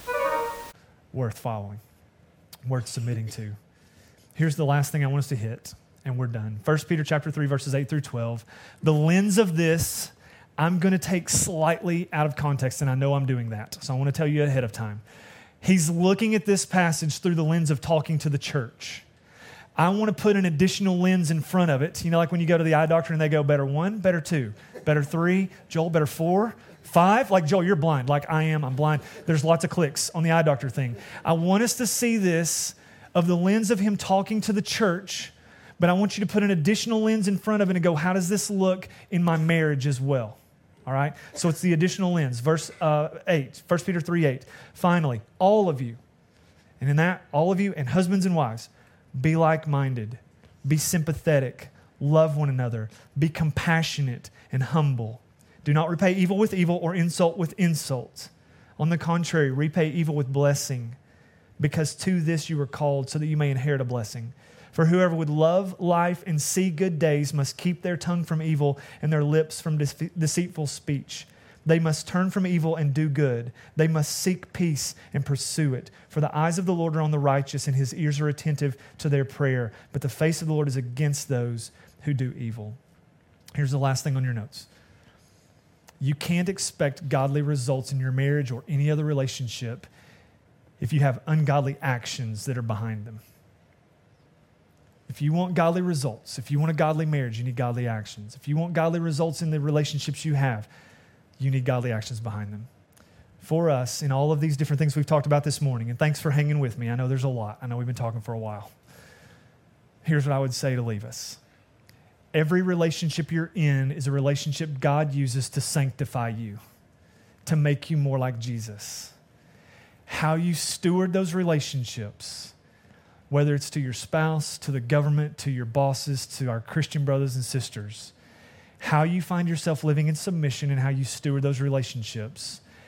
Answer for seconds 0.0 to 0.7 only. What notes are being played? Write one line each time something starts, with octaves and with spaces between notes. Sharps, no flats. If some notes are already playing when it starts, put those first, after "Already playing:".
B4
D5
C#5
D#4
A#4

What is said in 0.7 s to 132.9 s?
worth following, worth submitting to. Here's the last thing I want us to hit, and we're done. 1 Peter chapter 3, verses 8 through 12. The lens of this, I'm going to take slightly out of context, and I know I'm doing that. So I want to tell you ahead of time. He's looking at this passage through the lens of talking to the church. I want to put an additional lens in front of it. You know, like when you go to the eye doctor and they go, better one, better two, better three, Joel, better four, five. Like, Joel, you're blind. Like I am, I'm blind. There's lots of clicks on the eye doctor thing. I want us to see this of the lens of him talking to the church, but I want you to put an additional lens in front of it and go, how does this look in my marriage as well? All right? So it's the additional lens. Verse uh, 8, 1 Peter 3 8. Finally, all of you, and in that, all of you, and husbands and wives, be like minded, be sympathetic, love one another, be compassionate and humble. Do not repay evil with evil or insult with insult. On the contrary, repay evil with blessing, because to this you were called, so that you may inherit a blessing. For whoever would love life and see good days must keep their tongue from evil and their lips from deceitful speech. They must turn from evil and do good. They must seek peace and pursue it. For the eyes of the Lord are on the righteous, and his ears are attentive to their prayer. But the face of the Lord is against those who do evil. Here's the last thing on your notes you can't expect godly results in your marriage or any other relationship if you have ungodly actions that are behind them. If you want godly results, if you want a godly marriage, you need godly actions. If you want godly results in the relationships you have, you need godly actions behind them. For us, in all of these different things we've talked about this morning, and thanks for hanging with me. I know there's a lot. I know we've been talking for a while. Here's what I would say to leave us every relationship you're in is a relationship God uses to sanctify you, to make you more like Jesus. How you steward those relationships whether it's to your spouse, to the government, to your bosses, to our Christian brothers and sisters, how you find yourself living in submission and how you steward those relationships